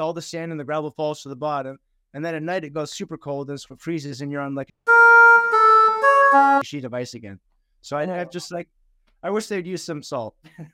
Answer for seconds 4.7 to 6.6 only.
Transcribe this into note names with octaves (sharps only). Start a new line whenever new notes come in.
A#4
A4
C#5
C#4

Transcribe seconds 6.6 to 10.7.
a sheet of ice again. So I, I've oh. just like, I wish they'd use some salt.